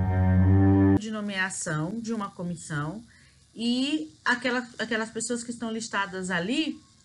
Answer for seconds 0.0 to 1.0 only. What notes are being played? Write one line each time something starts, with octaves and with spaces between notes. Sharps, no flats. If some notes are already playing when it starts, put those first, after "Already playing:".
Already playing: F#2
G2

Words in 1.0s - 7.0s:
de nomeação de uma comissão e aquela, aquelas pessoas que estão listadas ali